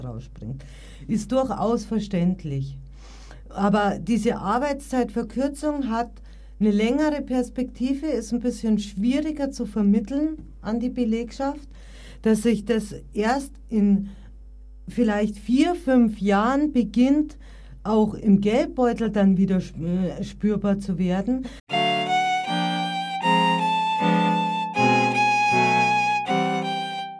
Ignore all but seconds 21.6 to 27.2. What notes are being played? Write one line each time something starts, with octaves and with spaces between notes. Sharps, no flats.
D3 F#3 A3 F5
F#5
F3 A#3 D4 G5
F3 G#3 C4 A#5
A5
F3 G#3 B3 D4
B2 G#3 C4 G#5
G#5
B2 F#3 A3
E3 G3 C4 F#5
G5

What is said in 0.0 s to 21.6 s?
rausspringt, ist durchaus verständlich. Aber diese Arbeitszeitverkürzung hat eine längere Perspektive, ist ein bisschen schwieriger zu vermitteln an die Belegschaft, dass sich das erst in vielleicht vier, fünf Jahren beginnt, auch im Geldbeutel dann wieder äh, spürbar zu werden,